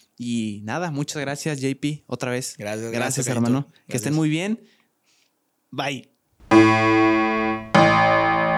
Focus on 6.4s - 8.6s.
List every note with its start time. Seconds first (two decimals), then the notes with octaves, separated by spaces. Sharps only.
6.51 A2
7.75 A1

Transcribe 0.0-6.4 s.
Y nada, muchas gracias, JP, otra vez. Gracias, Gracias, gracias, hermano. Que estén muy bien. Bye.